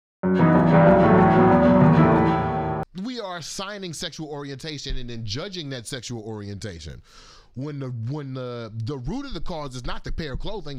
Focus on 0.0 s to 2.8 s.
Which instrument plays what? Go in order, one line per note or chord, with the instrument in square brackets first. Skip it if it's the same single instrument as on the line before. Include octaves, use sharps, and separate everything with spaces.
[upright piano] F#2
E3 B3 D#4
A1
G2 E3 G3
B1
A2 F#3 A3
A2
F#3 B3
E2
B2 F#3
D#2
D#3 A3 E4
A2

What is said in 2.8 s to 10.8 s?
we are assigning sexual orientation and then judging that sexual orientation. When the when the the root of the cause is not the pair of clothing,